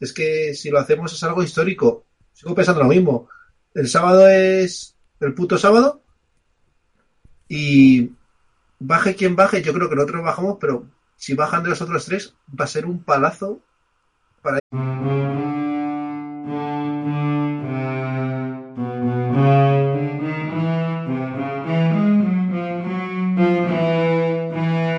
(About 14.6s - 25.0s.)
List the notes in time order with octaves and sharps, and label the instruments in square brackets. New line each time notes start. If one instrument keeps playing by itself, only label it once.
[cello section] C3
C#3
D3
D3
D3
C3
B2
B2
C#3
D3
D#3
E3
C3
C#3
E3
G#3
F#3
F3
F#3
F3
E3
E3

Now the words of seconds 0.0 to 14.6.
Es que si lo hacemos es algo histórico. Sigo pensando lo mismo. El sábado es el puto sábado y baje quien baje, yo creo que nosotros bajamos, pero si bajan de los otros tres va a ser un palazo para